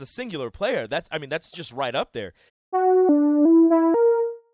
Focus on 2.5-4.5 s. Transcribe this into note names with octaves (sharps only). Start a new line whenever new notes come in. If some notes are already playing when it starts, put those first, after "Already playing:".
F#4
D4
E4
E4
A#4